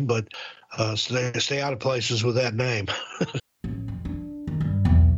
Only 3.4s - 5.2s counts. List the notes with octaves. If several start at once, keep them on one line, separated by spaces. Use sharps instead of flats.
A1
F2
D4
D#3
G2
B1 E2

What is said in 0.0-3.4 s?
but uh, stay, stay out of places with that name.